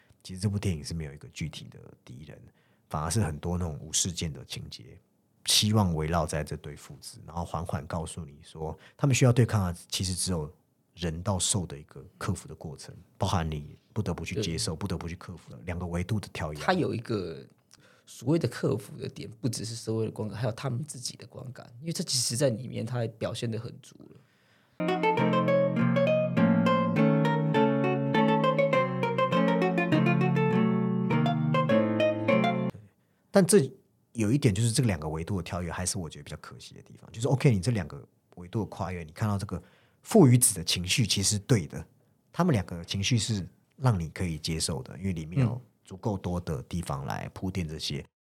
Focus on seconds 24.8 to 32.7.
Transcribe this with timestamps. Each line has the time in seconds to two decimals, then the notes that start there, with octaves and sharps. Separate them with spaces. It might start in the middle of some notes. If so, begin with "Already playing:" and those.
Already playing: F3 C4 D#4
24.88 F#4
25.03 A4
25.17 C3 F3 A3 C4 D#4 A#4
25.33 C5
25.48 C#5
25.76 C3 F3 A#3
25.96 C#5
26.07 D#5
26.37 A2 F3 A#3 C#4
26.66 C5
26.96 D#3 A3 C#4
27.25 A#4
27.54 C#3 A3 C#4 A4
27.84 F#4
28.14 D#3 A3 C#4 A4
28.28 A4
28.44 C5
28.59 C#5
28.73 C3 F#3 C4 C5
29.03 A#4
29.18 C5
29.32 F3 A3 C#4 C5
29.48 A#4
29.62 F#4
29.78 F4
29.92 C#3 F3 A3 D#4
30.06 F4
30.21 F#4
30.36 A4
30.51 C3 F#3 A3
31.10 C3 D#3 A#3 A#4
31.26 F5
31.54 C5
31.69 A2 A3 C4 D#4 C#5
32.00 D#5
32.28 C3 F#3 A3 C4 C#5
32.44 F5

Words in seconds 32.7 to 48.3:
但这有一点就是这两个维度的跳跃，还是我觉得比较可惜的地方。就是 OK，你这两个 维度的跨越，你看到这个父与子的情绪其实对的，他们两个情绪是让你可以接受的，因为里面有足够多的地方来铺垫这些。